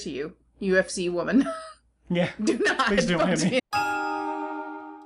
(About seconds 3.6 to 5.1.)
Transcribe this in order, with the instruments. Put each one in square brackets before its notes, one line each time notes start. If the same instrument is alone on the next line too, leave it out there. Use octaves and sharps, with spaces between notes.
[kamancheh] D#4 G4 [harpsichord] G#5 [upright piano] D#6 F6 E7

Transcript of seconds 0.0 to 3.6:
to you, UFC woman. yeah. Do not Please don't punch hit me me.